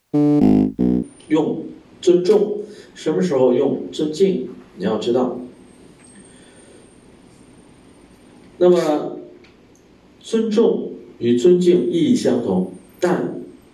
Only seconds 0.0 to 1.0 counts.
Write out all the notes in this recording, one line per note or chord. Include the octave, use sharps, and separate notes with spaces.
D3
G#1
B1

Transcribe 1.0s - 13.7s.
用？尊重，什么时候用尊敬？你要知道。那么，尊重与尊敬意义相同，但